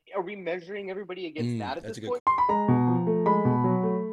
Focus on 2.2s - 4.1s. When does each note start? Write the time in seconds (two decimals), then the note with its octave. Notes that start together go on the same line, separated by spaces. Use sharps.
2.27 C6
2.38 B5
2.49 G#3 A#5
2.68 B2
2.87 F3
3.07 A3
3.26 G#3 B5
3.45 B2
3.64 F#3
3.83 A3